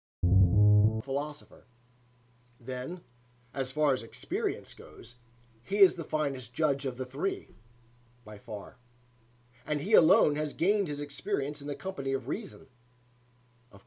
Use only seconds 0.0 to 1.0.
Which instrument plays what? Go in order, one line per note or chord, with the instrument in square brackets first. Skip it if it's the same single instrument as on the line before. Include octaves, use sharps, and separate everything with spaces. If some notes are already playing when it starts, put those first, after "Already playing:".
[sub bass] F2
F#2
F2
G#2
A2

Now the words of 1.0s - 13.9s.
philosopher. Then, as far as experience goes, he is the finest judge of the three, by far. And he alone has gained his experience in the company of reason. Of